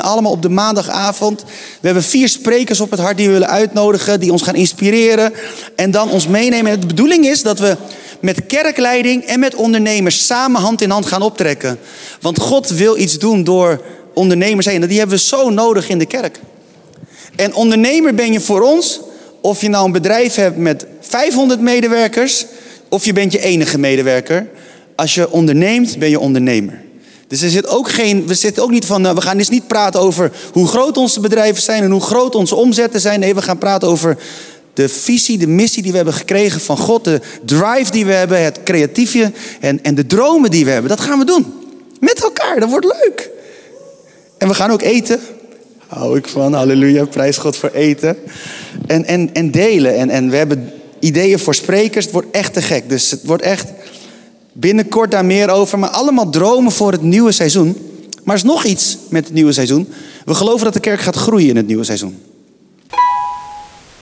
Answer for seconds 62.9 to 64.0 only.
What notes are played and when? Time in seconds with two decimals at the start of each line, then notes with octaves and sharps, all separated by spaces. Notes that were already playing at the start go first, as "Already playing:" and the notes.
62.93 G#5 B5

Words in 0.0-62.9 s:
Allemaal op de maandagavond. We hebben vier sprekers op het hart die we willen uitnodigen. Die ons gaan inspireren. En dan ons meenemen. En de bedoeling is dat we met kerkleiding en met ondernemers samen hand in hand gaan optrekken. Want God wil iets doen door ondernemers heen. En die hebben we zo nodig in de kerk. En ondernemer ben je voor ons. Of je nou een bedrijf hebt met 500 medewerkers. Of je bent je enige medewerker als je onderneemt, ben je ondernemer. Dus er zit ook geen, we zitten ook niet van, nou, we gaan dus niet praten over hoe groot onze bedrijven zijn en hoe groot onze omzetten zijn. Nee, we gaan praten over de visie, de missie die we hebben gekregen van God, de drive die we hebben, het creatieve en, en de dromen die we hebben. Dat gaan we doen. Met elkaar, dat wordt leuk. En we gaan ook eten. Hou ik van, halleluja, prijs God voor eten. En, en, en delen. En, en we hebben ideeën voor sprekers. Het wordt echt te gek. Dus het wordt echt Binnenkort daar meer over, maar allemaal dromen voor het nieuwe seizoen. Maar er is nog iets met het nieuwe seizoen. We geloven dat de kerk gaat groeien in het nieuwe seizoen.